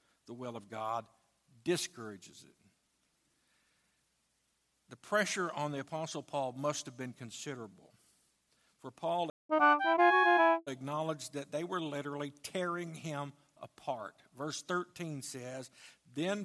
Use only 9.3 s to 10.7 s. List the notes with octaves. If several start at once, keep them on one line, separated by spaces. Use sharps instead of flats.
D#4
D4 F#5
G5
E4
F4 G#5
F#4
F4
E4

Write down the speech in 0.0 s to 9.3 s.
the will of God, discourages it. The pressure on the Apostle Paul must have been considerable, for Paul